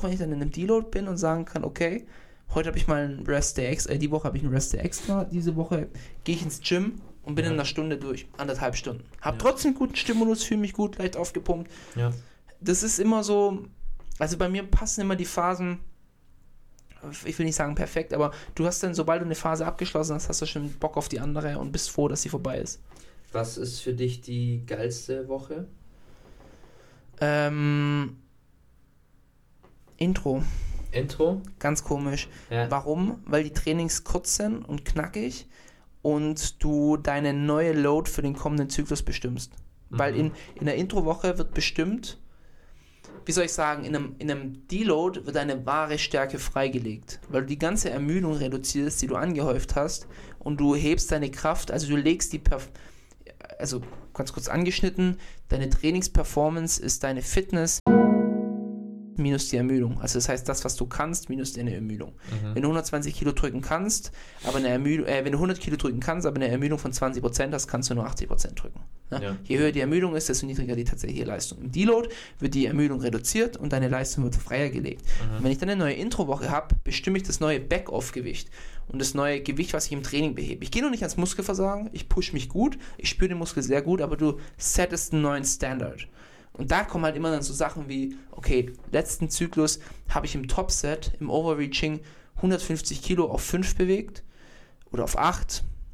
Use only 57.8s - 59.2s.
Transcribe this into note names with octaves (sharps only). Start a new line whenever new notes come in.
G#3 A#3 F4 F#5 B5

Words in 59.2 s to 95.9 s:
minus die Ermüdung. Also das heißt, das, was du kannst, minus deine Ermüdung. Wenn du 120 Kilo drücken kannst, aber eine Ermüdung, äh, wenn du 100 Kilo drücken kannst, aber eine Ermüdung von 20% hast, kannst du nur 80% drücken. Ne? Ja. Je höher die Ermüdung ist, desto niedriger die tatsächliche Leistung. Im Deload wird die Ermüdung reduziert und deine Leistung wird freier gelegt. Und wenn ich dann eine neue Introwoche habe, bestimme ich das neue Back-Off-Gewicht und das neue Gewicht, was ich im Training behebe. Ich gehe noch nicht ans Muskelversagen, ich push mich gut, ich spüre den Muskel sehr gut, aber du settest einen neuen Standard. Und da kommen halt immer dann so Sachen wie, okay, letzten Zyklus habe ich im Topset, im Overreaching 150 Kilo auf 5 bewegt oder auf 8